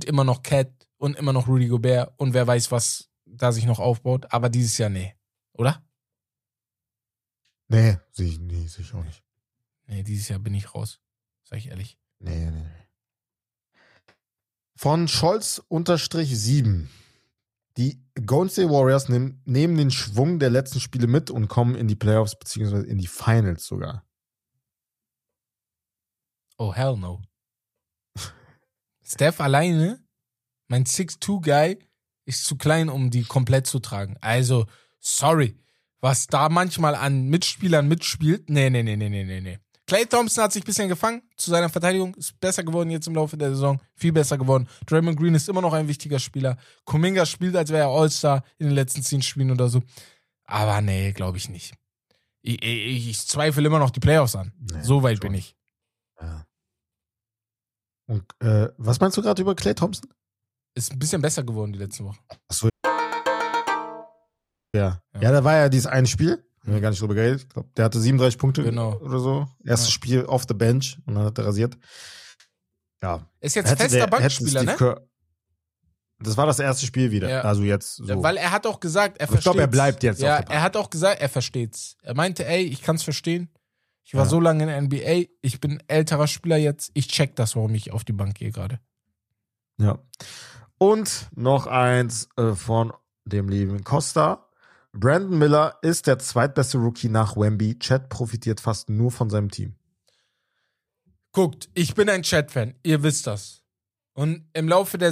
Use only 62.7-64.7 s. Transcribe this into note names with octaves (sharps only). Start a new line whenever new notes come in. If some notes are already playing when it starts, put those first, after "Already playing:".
D#3 A3 C5
A#4
A#4
D#3 A3 C5
A#4
A#4
D#3 A3 G4